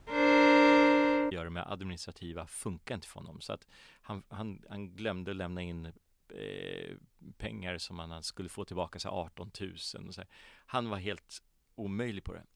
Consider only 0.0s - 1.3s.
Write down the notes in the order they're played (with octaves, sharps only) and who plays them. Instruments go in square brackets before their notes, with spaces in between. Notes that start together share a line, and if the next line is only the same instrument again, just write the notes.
[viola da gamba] D4 A#4 C5